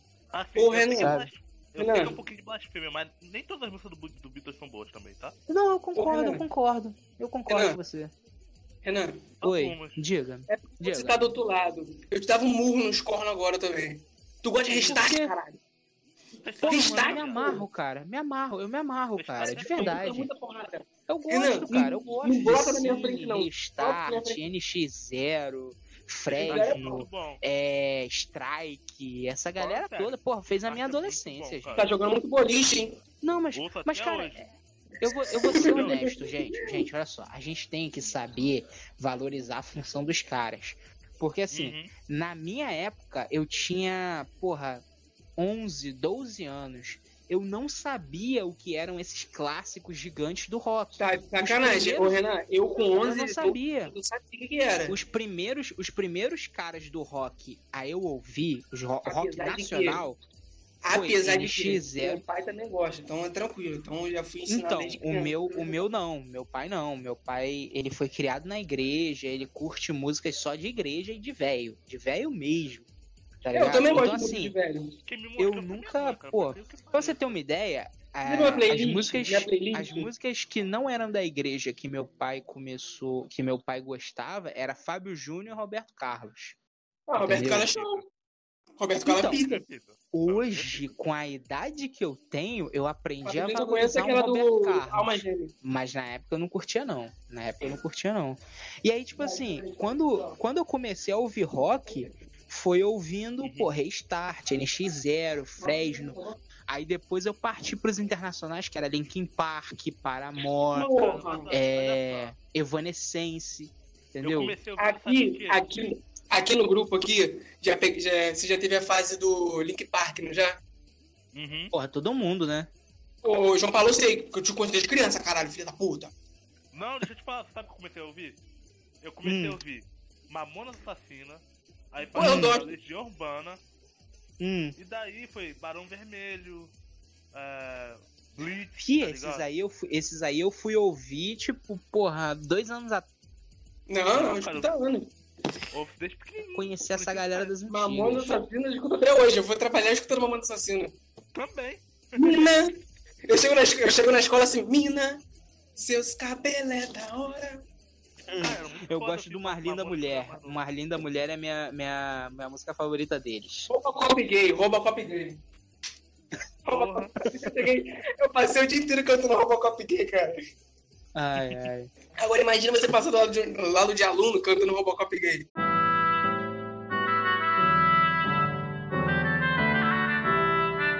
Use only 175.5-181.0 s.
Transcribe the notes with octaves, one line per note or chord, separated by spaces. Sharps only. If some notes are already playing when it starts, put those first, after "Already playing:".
A1 G2 E3 B3 E4
A2 G3 C4
A2 G3 B3 F#4
E4
F#4
E4
E2 D3 F#3
A1 G2 D3
E2 D3 F#3 C4 F#4
G4
A4
C5
D2 D3 A3 B4
G4
E4
F#4
D4
C2 C3 E3 E4
D4